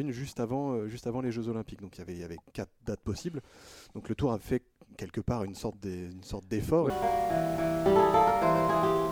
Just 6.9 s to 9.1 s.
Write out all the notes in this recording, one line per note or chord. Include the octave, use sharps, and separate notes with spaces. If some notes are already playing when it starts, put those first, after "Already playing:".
Already playing: G3 F#4
A#3
E3
E3
G3 G4
G#4 A4
A#3 A4
A#4
E3 C5
C5
E3 G#4
G4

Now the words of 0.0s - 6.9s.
une juste avant, euh, juste avant les Jeux Olympiques. Donc il y avait, il y avait quatre dates possibles. Donc le Tour a fait quelque part une sorte d'effort.